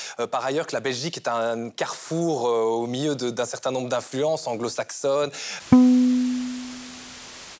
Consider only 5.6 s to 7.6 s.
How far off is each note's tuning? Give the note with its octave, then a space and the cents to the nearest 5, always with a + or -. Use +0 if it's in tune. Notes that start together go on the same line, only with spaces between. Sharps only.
B3 +25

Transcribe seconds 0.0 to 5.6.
euh, par ailleurs que la Belgique est un carrefour au milieu d'un certain nombre d'influences anglo-saxonnes,